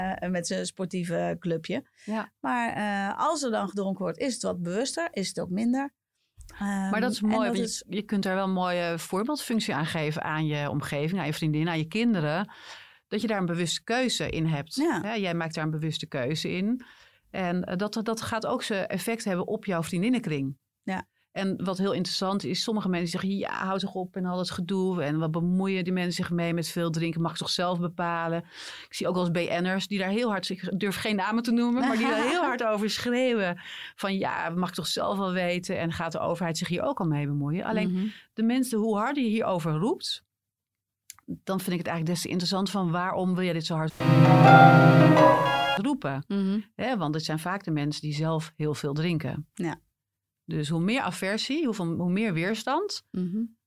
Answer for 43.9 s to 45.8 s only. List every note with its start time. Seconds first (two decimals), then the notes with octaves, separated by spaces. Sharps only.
44.00 C3 D#3 E3
44.25 F#3
44.44 G4 E5 F5
45.00 D#4
45.17 C#5 B5
45.45 F5 G#5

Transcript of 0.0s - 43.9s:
met zijn sportieve clubje. Ja. Maar als er dan gedronken wordt, is het wat bewuster. Is het ook minder. Ehm, Maar dat is en mooi. dat want is- je, je kunt daar wel een mooie voorbeeldfunctie aan geven aan je omgeving, aan je vriendin, aan je kinderen. Dat je daar een bewuste keuze in hebt. Ja. Jij maakt daar een bewuste keuze in. En eh, dat, dat gaat ook zijn effect hebben op jouw vriendinnenkring. Ja. En wat heel interessant is, sommige mensen zeggen, ja, houd toch op en al dat gedoe. En wat bemoeien die mensen zich mee met veel drinken, mag je toch zelf bepalen. Ik zie ook wel eens BN'ers die daar heel hard, ik durf geen namen te noemen, maar die daar heel hard over schreeuwen. Van ja, mag ik toch zelf wel weten. En gaat de overheid zich hier ook al mee bemoeien. Alleen Mhm. de mensen, hoe harder je hierover roept, dan vind ik het eigenlijk des te interessant van waarom wil je dit zo hard